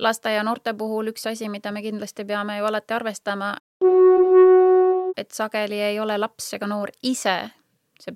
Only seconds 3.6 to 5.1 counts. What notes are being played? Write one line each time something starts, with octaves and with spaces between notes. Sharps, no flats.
F#4
F#4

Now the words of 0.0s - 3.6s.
laste ja noorte puhul üks asi, mida me kindlasti peame ju alati arvestama,